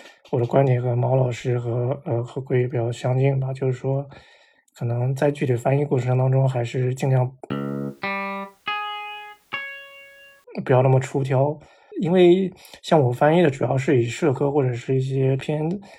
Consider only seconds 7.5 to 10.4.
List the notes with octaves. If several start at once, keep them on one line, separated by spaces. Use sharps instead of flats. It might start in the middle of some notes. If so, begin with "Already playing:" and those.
C#2
G3
G#4
C#5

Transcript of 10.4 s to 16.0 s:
不要那么出挑，因为像我翻译的主要是以社科或者是一些偏